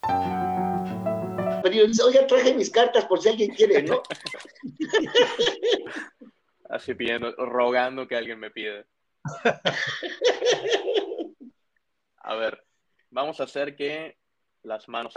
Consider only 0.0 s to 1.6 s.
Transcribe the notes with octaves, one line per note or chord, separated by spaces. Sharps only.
A5
F#2 G5
F#3
F#5
F#3
F#3
F#3
A2
A2 E5
F#3
F#3 D5
E5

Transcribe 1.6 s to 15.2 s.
pedido, dice, oye, traje mis cartas por si alguien quiere, ¿no? Así pidiendo, rogando que alguien me pida. A ver, vamos a hacer que las manos